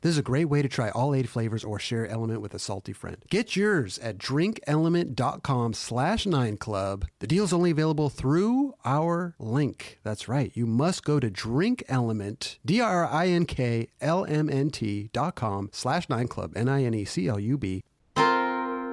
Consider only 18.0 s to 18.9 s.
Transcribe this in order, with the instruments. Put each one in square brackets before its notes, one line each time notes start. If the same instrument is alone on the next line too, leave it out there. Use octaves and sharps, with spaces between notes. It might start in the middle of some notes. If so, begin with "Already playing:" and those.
[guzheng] C4 F4 A#4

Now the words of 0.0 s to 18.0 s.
This is a great way to try all eight flavors or share Element with a salty friend. Get yours at drinkelement.com slash 9 club. The deal is only available through our link. That's right. You must go to drinkelement, D-R-I-N-K-L-M-N-T dot com slash 9 club, N-I-N-E-C-L-U-B.